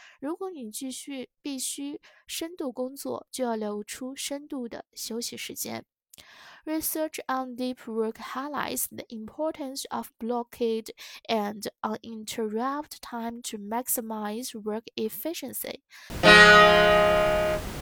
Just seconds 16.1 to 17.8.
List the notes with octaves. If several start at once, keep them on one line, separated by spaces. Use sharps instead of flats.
F3 G#3 F4